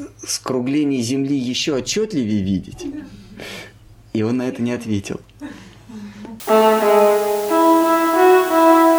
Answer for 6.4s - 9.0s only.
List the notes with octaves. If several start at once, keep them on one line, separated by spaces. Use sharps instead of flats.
A3
G#3
E4
E4
F#4
E4